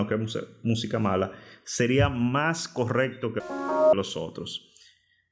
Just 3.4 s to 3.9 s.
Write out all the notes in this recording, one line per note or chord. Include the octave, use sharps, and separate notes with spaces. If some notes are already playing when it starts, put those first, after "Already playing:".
Already playing: F#3 F4
C#4
C3 D#3 F#3 D#4